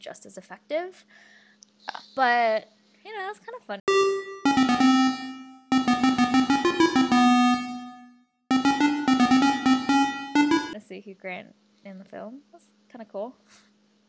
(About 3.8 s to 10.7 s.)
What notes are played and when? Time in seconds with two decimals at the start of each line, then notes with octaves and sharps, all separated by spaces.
3.88 G4
4.45 C#4
4.57 C4
4.69 B3
4.79 C4
5.72 C4
5.88 B3
6.03 C4
6.18 B3
6.34 C4
6.50 C#4
6.65 F4
6.80 E4
6.96 C4
7.12 B3
8.51 C4
8.65 C#4
8.81 D4
9.08 C4
9.20 B3
9.32 C4
9.42 C#4
9.66 C4
9.89 C#4
10.35 D4
10.51 E4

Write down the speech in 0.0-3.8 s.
just as effective. But you know, it's kind of fun